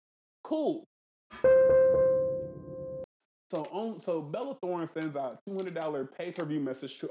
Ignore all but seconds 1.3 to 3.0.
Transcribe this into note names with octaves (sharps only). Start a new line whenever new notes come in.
C5
C5
C5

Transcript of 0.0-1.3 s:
Cool.